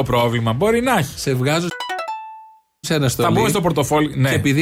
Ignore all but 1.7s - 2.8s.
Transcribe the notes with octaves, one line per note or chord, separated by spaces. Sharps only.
B4
B5
F#4
E5
A5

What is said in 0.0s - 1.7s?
πρόβλημα. Μπορεί να έχει. Σε βγάζω